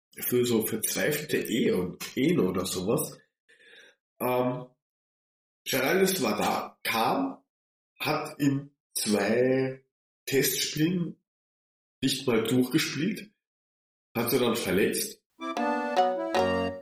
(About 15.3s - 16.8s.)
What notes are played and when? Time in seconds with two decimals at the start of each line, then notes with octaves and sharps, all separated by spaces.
15.41 C4 E4 D6
15.57 A#3 B3 D4 A5
15.97 F#3 B3 F#5
16.17 E4
16.34 F#2 F#3 A#3 F4 A#4 A#5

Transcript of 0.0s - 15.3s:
Für so verzweifelte Ehe und Ehen oder sowas. Ähm, Geraldus war da, kam, hat in zwei Testspielen nicht mal durchgespielt, hat sie dann verletzt.